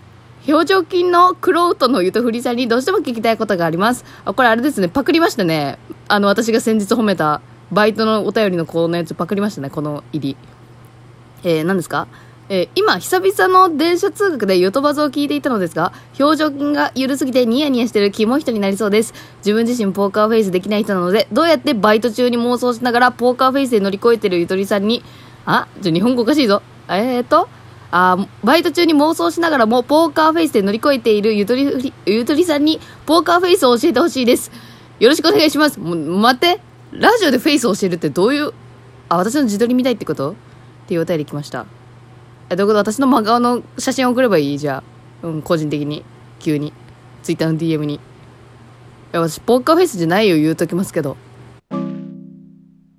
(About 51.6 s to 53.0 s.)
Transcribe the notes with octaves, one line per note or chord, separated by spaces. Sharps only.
E3 G3 C4 E4 C#5 D6